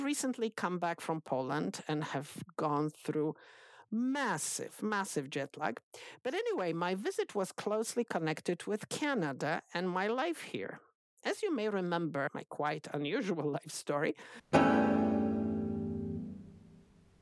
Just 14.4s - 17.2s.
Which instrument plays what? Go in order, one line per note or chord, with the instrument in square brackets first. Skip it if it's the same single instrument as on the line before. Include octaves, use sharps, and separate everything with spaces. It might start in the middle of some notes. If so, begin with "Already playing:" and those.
[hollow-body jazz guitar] E2 G2 E3 G3 A3 C#4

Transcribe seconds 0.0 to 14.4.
recently come back from Poland and have gone through massive, massive jet lag. But anyway, my visit was closely connected with Canada and my life here. As you may remember, my quite unusual life story,